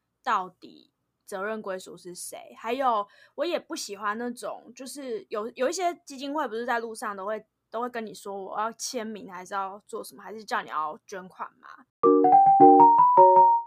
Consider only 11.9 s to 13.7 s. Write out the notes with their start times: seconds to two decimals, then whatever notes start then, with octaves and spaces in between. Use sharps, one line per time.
12.03 D4 F#4 A#4 D6
12.24 F#5
12.32 G5
12.46 G5
12.60 D4 F#4 A#4 G5
12.80 A#5
12.98 B5
13.17 F#4 C#5 A#5
13.36 A#5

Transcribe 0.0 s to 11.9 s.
到底责任归属是谁。还有，我也不喜欢那种，就是有有一些基金会不是在路上都会都会跟你说我要签名，还是要做什么，还是叫你要捐款嘛？